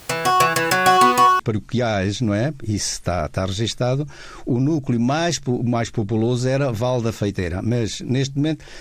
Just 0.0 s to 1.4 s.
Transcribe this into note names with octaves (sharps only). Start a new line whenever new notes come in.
E3
F#4
E3
E3
F#3
F#4
B3
F#4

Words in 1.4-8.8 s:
paroquiais, não é? Isso está, está registado. O núcleo mais, mais populoso era Val da Feiteira, mas neste momento